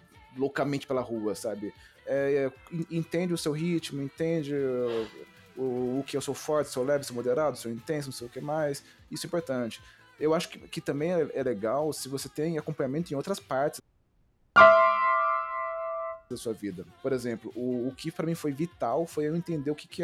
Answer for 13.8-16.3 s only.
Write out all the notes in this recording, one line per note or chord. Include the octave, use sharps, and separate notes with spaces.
E5 C6 D6 F6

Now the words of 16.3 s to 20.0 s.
da sua vida. Por exemplo, o, o que para mim foi vital foi eu entender o que, que